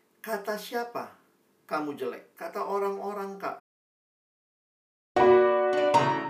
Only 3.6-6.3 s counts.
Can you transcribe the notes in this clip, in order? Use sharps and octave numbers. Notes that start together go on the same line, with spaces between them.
A#3 F#4 A#4 D5 B5
D4 D5
C#3 E3 A3 A#5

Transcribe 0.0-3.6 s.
Kata siapa? Kamu jelek. Kata orang-orang, Kak.